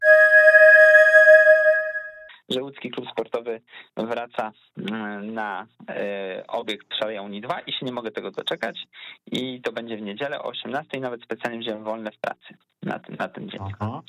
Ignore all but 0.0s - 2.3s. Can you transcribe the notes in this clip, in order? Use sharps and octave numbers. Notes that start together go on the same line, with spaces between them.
D#5 G#6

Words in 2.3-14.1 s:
że łódzki klub sportowy wraca mm, na e, obiekt Szaleja Unii 2 i się nie mogę tego doczekać. I to będzie w niedzielę o 18 nawet specjalnie wziąłem wolne w pracy na na ten dzień. Aha.